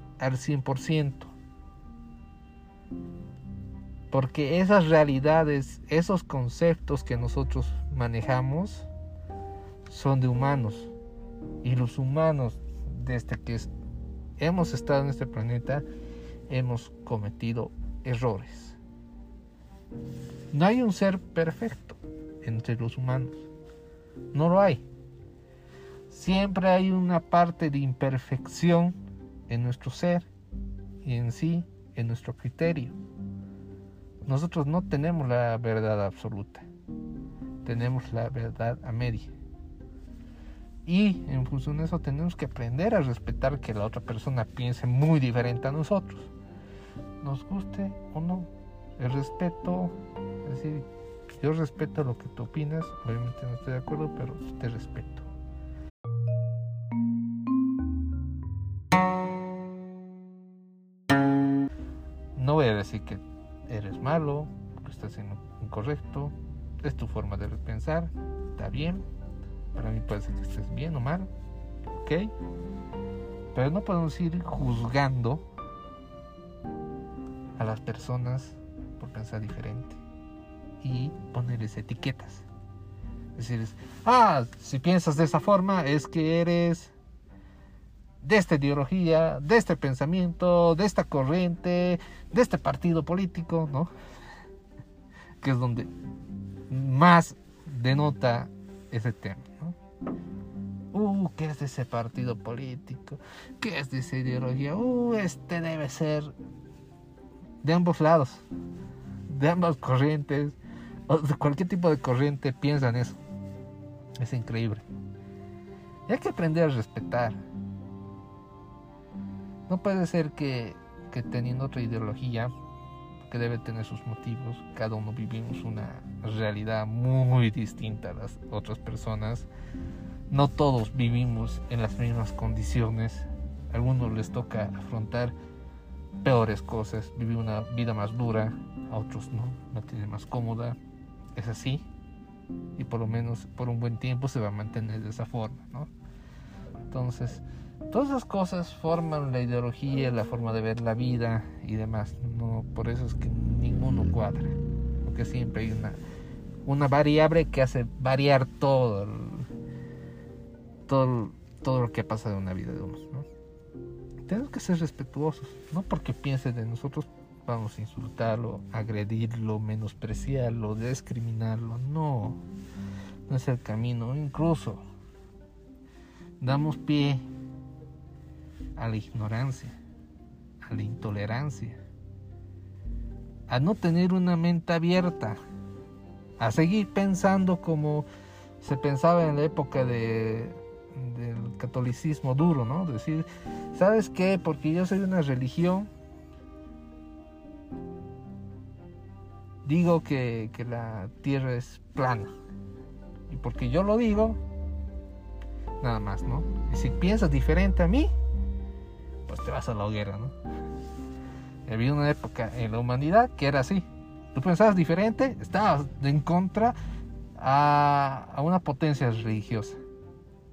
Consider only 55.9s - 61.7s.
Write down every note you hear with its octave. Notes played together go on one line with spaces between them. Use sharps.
A#2
D#5
A#3
C4
D#2
C#3
G2
F#3
C#3